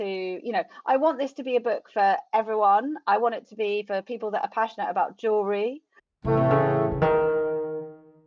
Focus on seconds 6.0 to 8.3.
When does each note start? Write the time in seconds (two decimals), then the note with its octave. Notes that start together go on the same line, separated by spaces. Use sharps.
6.25 A2 C#3 E3 A3
6.37 C3
6.50 C#3
6.92 C#3
7.02 D#3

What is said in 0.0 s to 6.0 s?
you know, I want this to be a book for everyone. I want it to be for people that are passionate about jewelry,